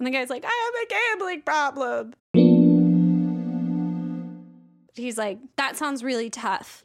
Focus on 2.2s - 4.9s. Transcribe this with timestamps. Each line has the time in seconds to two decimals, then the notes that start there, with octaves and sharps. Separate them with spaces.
2.34 F3 A#3 B3 D4